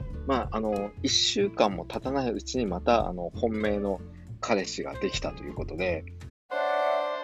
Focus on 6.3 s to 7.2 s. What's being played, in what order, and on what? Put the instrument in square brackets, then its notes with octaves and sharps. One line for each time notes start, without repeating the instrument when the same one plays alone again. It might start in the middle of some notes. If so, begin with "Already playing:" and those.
[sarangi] D4 [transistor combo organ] C5 [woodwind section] C#5 F#5 [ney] E5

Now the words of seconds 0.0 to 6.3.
まあ、あの、1週間も経たないうちにまた、あの、本命の 彼氏ができたということで、